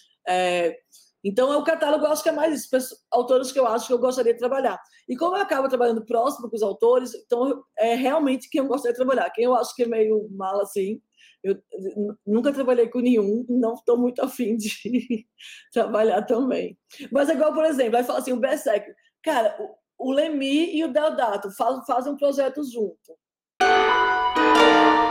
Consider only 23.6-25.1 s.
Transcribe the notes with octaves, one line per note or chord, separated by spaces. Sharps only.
G4 A4 F#5
B5
D#4 A4 B4
A#4 D5 F5